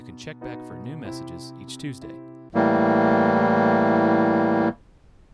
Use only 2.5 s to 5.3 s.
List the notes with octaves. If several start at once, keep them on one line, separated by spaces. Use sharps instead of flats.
A2 E3 G3 A#3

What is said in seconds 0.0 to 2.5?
can check back for new messages each Tuesday.